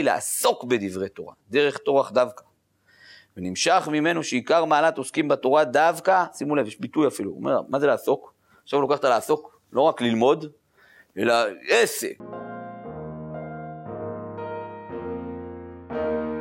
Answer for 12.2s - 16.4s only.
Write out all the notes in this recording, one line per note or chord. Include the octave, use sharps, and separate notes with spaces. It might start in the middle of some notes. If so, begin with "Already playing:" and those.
Already playing: A#2 F3 G#3 C4
C5 F5
D#2 D#3 A#3 D#4
D#5
C5 F5
G#2 F3 A#3 D#4
A#4 D#5
F2 F3 A#3
D#2 D#3 A#3 D#4 A#4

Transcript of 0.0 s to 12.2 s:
לעסוק בדברי תורה, דרך תורך דווקא. ונמשך ממנו שעיקר מעלת עוסקים בתורה דווקא, שימו לב, יש ביטוי אפילו, הוא אומר, מה זה לעסוק? עכשיו הוא לוקח את הלעסוק, לא רק ללמוד, אלא עסק,